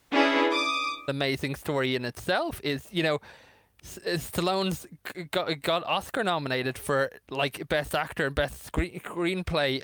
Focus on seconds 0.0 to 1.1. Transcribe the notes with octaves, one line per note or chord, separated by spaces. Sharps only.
C#4 D4 E4 G#4 B4
D6 D#6